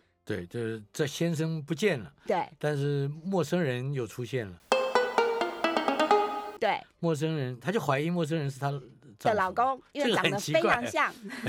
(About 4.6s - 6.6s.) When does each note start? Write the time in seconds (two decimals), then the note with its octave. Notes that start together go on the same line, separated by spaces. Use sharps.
4.72 C5
4.95 B4
5.18 A#4
5.41 F4
5.64 E4
5.77 D#4
5.88 C#4
5.99 D#4
6.11 G#4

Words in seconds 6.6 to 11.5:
对，陌生人他就怀疑陌生人是他的老公，因为长得非常像。